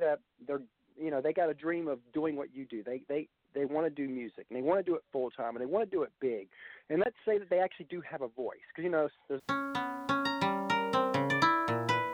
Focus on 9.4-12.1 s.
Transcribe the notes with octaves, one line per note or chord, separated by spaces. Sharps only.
C#4
B3
C#4
A#5
G3
A#4
C4
C#3
D5
E4
A#2
B4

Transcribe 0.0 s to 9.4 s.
that they're, you know, they got a dream of doing what you do. They they they want to do music and they want to do it full time and they want to do it big. And let's say that they actually do have a voice, because you know, there's